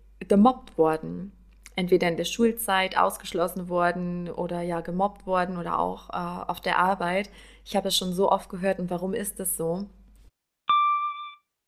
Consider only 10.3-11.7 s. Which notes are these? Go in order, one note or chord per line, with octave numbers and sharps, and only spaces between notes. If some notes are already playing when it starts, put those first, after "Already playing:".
D6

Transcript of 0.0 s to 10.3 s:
gemobbt wurden, entweder in der Schulzeit ausgeschlossen worden oder ja gemobbt worden oder auch äh, auf der Arbeit. Ich habe es schon so oft gehört und warum ist das so?